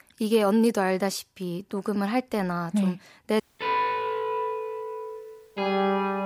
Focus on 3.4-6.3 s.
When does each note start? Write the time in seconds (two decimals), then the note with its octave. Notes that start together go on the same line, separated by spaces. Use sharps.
3.61 A4 B4
5.58 G3 G#4